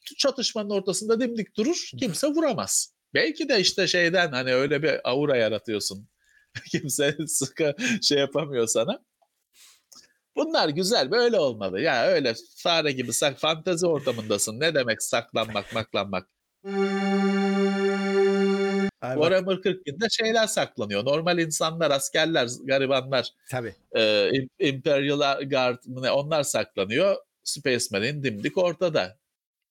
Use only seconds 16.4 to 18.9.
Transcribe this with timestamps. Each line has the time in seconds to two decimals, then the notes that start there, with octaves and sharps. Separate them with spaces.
16.63 G3 G4 F6 A6 C#7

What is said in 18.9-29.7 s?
Warhammer 40.000'de şeyler saklanıyor. Normal insanlar, askerler, garibanlar, Tabii. e, Im- Imperial Guard ne, onlar saklanıyor. Space Marine dimdik ortada.